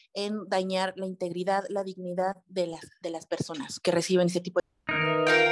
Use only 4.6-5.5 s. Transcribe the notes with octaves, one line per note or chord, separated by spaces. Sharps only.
D#3 E3 D#4 A#4
B4 E5
F4 A#4 F5 G5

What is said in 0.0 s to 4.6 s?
en dañar la integridad, la dignidad de las, de las personas que reciben ese tipo